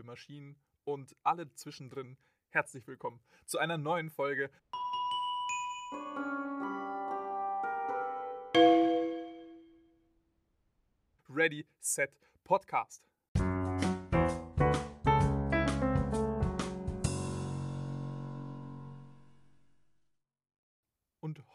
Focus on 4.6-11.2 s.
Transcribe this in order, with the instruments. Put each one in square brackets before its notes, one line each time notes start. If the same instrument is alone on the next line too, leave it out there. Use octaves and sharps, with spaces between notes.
[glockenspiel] B5
B5
F#7
D#7
[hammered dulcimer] D4 C#5
C#4
G3 D5 B5
G4 A5
A#4
A4 B4
[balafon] E4 B4 F5